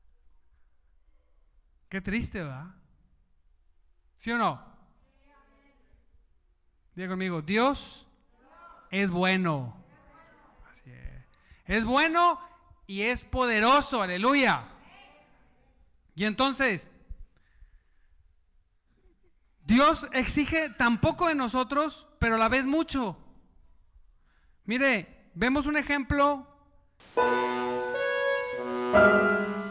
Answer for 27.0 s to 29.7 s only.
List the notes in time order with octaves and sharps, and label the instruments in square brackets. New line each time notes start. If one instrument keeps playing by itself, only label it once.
[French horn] B2 [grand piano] B4 A5
[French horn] C#5
B2
[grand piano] G3 G#3 D6 [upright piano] D#5 E5 F6